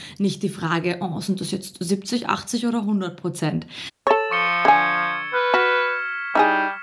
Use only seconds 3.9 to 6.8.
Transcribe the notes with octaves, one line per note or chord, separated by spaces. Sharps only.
A4 C#5 E6 A6 E7
F3 C#6 C#7 G7
D3 G#5 G#6 C#7
B4 F6
F#4 F6 B6 E7
G3 D#4 E4 G#4